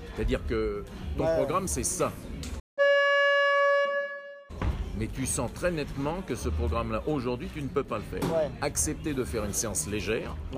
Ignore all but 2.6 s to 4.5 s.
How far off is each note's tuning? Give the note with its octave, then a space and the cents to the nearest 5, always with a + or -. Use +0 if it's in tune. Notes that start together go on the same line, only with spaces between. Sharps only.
C#5 +35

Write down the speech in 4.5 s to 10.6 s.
Mais tu sens très nettement que ce programme-là, aujourd'hui, tu ne peux pas le faire. Accepter de faire une séance légère